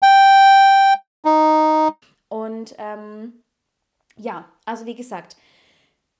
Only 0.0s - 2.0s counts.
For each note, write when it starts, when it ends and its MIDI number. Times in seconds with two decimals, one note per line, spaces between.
0.02 0.94 79
1.25 1.88 63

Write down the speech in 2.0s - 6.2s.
Und ähm, ja, also wie gesagt,